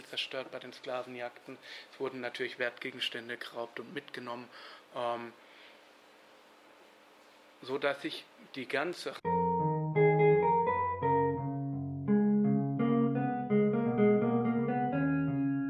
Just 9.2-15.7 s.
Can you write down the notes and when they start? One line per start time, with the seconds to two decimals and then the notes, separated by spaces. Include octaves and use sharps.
9.25 F2 A#4
9.60 D#3
9.95 D#3 G#4
10.19 G#4
10.31 F2
10.43 A#4
10.66 F#2 B4
11.02 C#3 A#4
11.37 C#3
11.73 F#2
12.08 C#2 G#3
12.44 C#3
12.79 C#3 A#3
13.15 C#2 B3
13.50 C#2 G#3
13.73 A#3
13.85 B2
13.98 G#3
14.21 B2 A#3
14.45 A#3
14.57 C#2
14.68 B3
14.92 D#2 C#4
15.28 C#3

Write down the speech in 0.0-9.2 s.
zerstört bei den Sklavenjagden, es wurden natürlich Wertgegenstände geraubt und mitgenommen, ähm, so sich die ganze